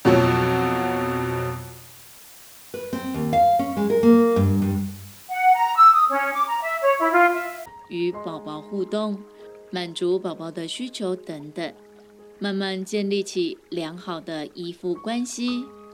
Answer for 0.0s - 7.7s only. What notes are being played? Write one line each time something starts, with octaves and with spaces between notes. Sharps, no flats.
F2 B2 F3 F#3
B4
C4
D#2
F5
C#4
G#3
A#4
A#3
G2
G2
F#5
A#5
E6
D#6
C#4
D6
A#5
E5
C#5
E4
F4
E5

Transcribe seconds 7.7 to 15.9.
与宝宝互动、满足宝宝的需求等等，慢慢建立起良好的依附关系。